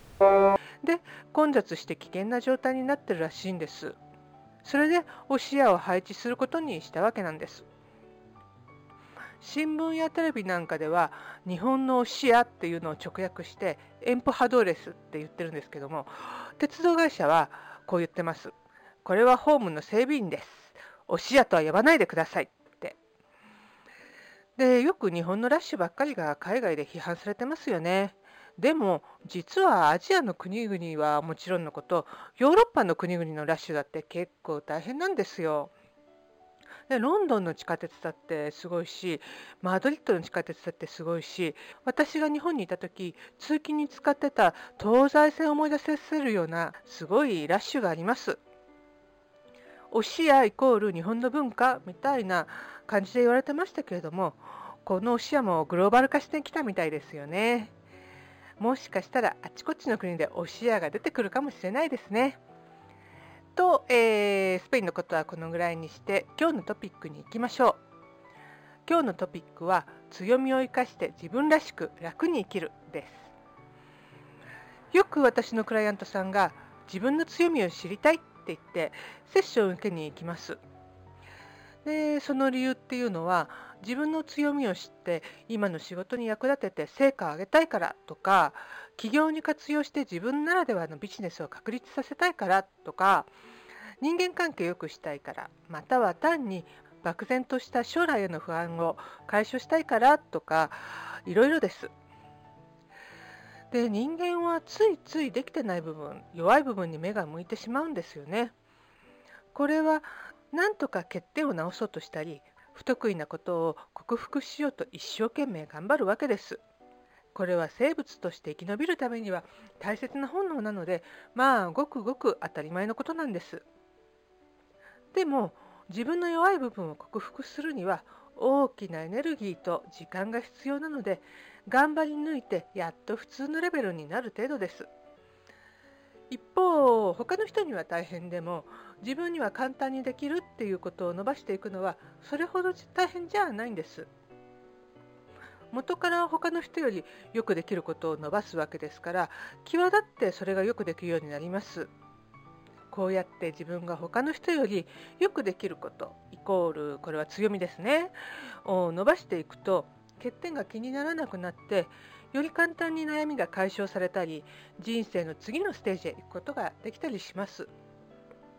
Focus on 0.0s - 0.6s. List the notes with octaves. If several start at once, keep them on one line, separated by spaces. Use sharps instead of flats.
G3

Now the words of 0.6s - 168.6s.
で混雑して危険な状態になってるらしいんです。それでオシアを配置することにしたわけなんです。新聞やテレビなんかでは日本のオシアっていうのを直訳してエンポハドレスって言ってるんですけども鉄道会社はこう言ってます。これはホームの整備員です。おシアとは呼ばないでくださいって。で、よく日本のラッシュばっかりが海外で批判されてますよね。でも、実はアジアの国々はもちろんのこと、ヨーロッパの国々のラッシュだって結構大変なんですよ。でロンドンの地下鉄だってすごいしマドリッドの地下鉄だってすごいし私が日本にいた時通勤に使ってた東西線を思い出させるようなすごいラッシュがあります。おしアイコール日本の文化みたいな感じで言われてましたけれどもこのおしアもグローバル化してきたみたいですよね。もしかしたらあちこちの国でおしアが出てくるかもしれないですね。と、えー、スペインのことはこのぐらいにして今日のトピックに行きましょう。今日のトピックは強みを生かして自分らしく楽に生きるです。よく私のクライアントさんが自分の強みを知りたいって言ってセッションを受けに行きます。でその理由っていうのは自分の強みを知って今の仕事に役立てて成果を上げたいからとか企業に活用して自分ならではのビジネスを確立させたいからとか人間関係を良くしたいからまたは単に漠然とした将来への不安を解消したいからとかいろいろです。で人間はついついできてない部分弱い部分に目が向いてしまうんですよね。これは何とか欠点を直そうとしたり不得意なことを克服しようと一生懸命頑張るわけです。これは生物として生き延びるためには大切な本能なのでまあごくごく当たり前のことなんです。でも自分の弱い部分を克服するには大きなエネルギーと時間が必要なので頑張り抜いてやっと普通のレベルになる程度です。一方他の人には大変でも自分には簡単にできるっていうことを伸ばしていくのはそれほど大変じゃないんです。元から他の人よりよくできることを伸ばすわけですから際立ってそれがよくできるようになります。こうやって自分が他の人よりよくできることイコールこれは強みですね。を伸ばしていくと欠点が気にならなくなってより簡単に悩みが解消されたり人生の次のステージへ行くことができたりします。